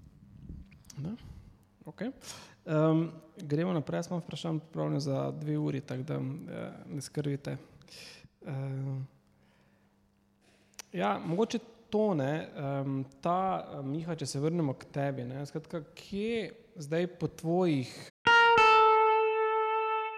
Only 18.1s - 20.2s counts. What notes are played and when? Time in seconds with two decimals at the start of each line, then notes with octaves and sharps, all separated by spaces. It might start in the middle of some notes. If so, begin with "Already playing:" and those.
18.27 A#4
18.58 A4